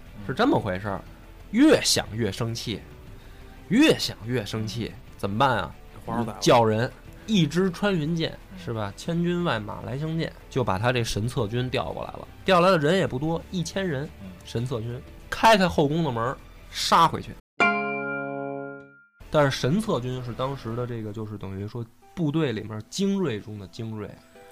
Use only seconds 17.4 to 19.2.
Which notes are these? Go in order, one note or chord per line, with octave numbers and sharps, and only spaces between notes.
C#3 G#3 F5 C6 F6 D7